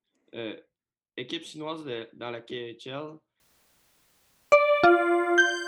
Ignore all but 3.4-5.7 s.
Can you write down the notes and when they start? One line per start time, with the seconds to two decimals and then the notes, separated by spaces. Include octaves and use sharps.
4.52 D5
4.83 F4
5.38 G6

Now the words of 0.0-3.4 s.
euh, équipe chinoise dans la KHL.